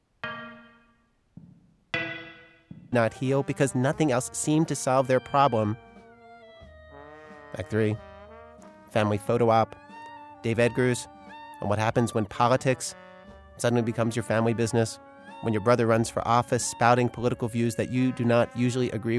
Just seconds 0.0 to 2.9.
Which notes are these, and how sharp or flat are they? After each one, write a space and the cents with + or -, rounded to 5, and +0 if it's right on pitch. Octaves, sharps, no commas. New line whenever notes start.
A#3 +0 D#5 +0
E4 -5 B4 +0 E5 +25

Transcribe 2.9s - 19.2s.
not heal, because nothing else seemed to solve their problem. Act three Family photo op. Dave Eggers on what happens when politics suddenly becomes your family business when your brother runs for office spouting political views that you do not usually agree